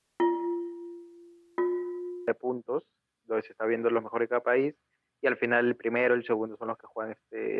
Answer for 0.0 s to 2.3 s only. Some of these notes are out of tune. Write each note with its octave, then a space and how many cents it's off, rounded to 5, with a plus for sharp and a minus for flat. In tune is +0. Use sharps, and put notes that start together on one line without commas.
F4 -25
F4 +30